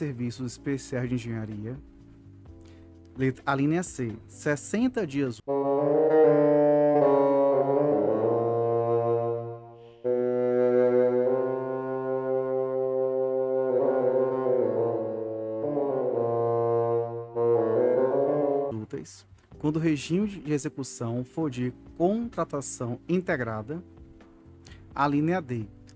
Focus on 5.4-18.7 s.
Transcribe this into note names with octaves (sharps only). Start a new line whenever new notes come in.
C#3
C#3
D3
D#3
D#3
D3
D3
C#3
C3
C#3
D3
G#2
A2
A#2
B2
C3
B2
C#3
C3
B2
C3
C3
B2
A2
A#2
A2
D3
C#3
C3
B2
A#2
A#2
A2
B2
C3
C#3
D3
C#3